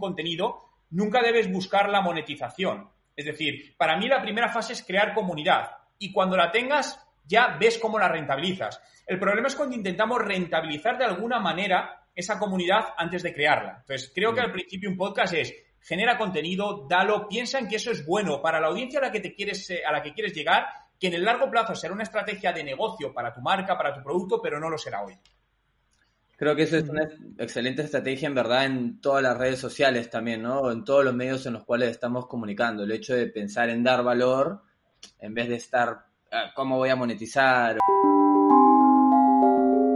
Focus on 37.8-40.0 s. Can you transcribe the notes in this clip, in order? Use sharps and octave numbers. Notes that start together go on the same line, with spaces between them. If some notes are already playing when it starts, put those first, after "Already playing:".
Already playing: G5 B5
G4
D4
D4
G4
C4 G#5 C6
D#4
C4
C4
C4 F5 G#5
G4
G4 D5 F5
C4
G#4